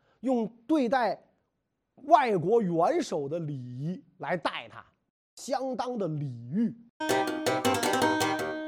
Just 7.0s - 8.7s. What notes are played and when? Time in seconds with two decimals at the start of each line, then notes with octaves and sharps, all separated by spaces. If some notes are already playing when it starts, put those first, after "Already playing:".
Already playing: D#4
7.09 C3 G3
7.27 F2
7.46 C3 G3
7.65 G2 C4
7.74 A#3
7.83 D#3 G3 D4
7.93 C4
8.02 G2 D#4
8.20 D#3 G3
8.39 D#2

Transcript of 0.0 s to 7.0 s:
用对待外国元首的礼仪来待他。相当的礼遇，